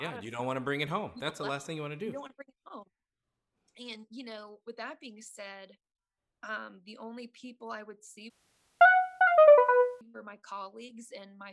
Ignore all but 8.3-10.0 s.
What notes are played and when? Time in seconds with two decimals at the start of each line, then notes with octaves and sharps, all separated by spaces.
8.81 F5
8.85 F#5
9.21 F#5
9.27 F5
9.38 D#5
9.48 D5
9.58 B4
9.68 B4